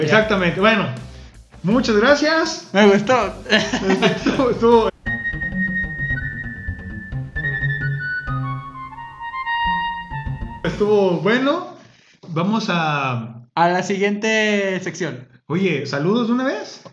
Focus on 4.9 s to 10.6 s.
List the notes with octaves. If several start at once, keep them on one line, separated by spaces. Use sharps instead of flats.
A#2 A#6
A#6
D#3
F3 A#6
F#3
A#6
F3
A#6
D#3
C#3 A#6
C3
F#6
C3 A6
A#2 A#6
A#2 A6
F#2
F2
F#2
A2
C3
D#3 A6
C#3 A#6
C3 A6
C#3 A#6
A6
C#3 F#6
A6
F#6
C3 D#6
C#6
C#6
C6
A5
A#5
A#5
C6
A#5
F3
C#3 A5
C3
A#2
A#5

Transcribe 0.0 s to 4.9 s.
ya. Exactamente. Bueno, muchas gracias. Me gustó. estuvo, estuvo,